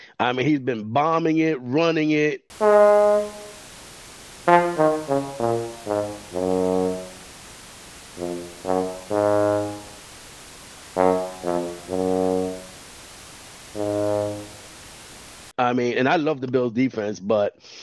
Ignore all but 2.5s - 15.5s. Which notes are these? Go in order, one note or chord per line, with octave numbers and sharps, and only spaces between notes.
G#3
F3
D#3
C#3
A#2
G#2
F#2
F2
F#2
G#2
F#2
F2
F#2
G#2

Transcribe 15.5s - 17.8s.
I mean, and I love the Bills defense, but